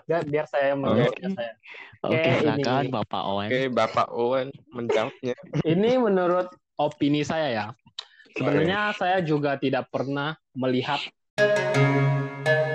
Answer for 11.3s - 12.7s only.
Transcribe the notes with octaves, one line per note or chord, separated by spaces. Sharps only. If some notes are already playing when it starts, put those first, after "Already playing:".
G#3
F#3
C#3
D#3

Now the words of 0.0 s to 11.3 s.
Biar, saya menjawabnya saya. Oke, Oke, silakan ini- Bapak Owen. Oke, Bapak Owen menjawabnya. Ini menurut opini saya ya. Sebenarnya saya juga tidak pernah melihat